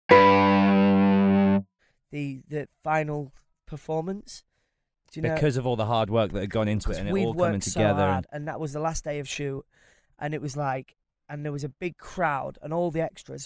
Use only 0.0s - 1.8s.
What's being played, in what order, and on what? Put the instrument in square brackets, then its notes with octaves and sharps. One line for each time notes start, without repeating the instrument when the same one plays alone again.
[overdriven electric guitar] G2 [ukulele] B4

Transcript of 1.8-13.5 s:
the the final performance. Do you know? because of all the hard work that had gone into it, and it all coming together. So hard, and that was the last day of shoot, and it was like, and there was a big crowd, and all the extras.